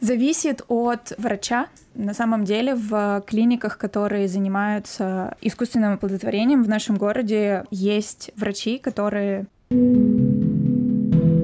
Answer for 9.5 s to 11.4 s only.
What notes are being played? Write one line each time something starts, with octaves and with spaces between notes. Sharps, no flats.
B3
G#3
C#3
E3
B3
G#3
E3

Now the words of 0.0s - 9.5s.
Зависит от врача. На самом деле в клиниках, которые занимаются искусственным оплодотворением в нашем городе, есть врачи, которые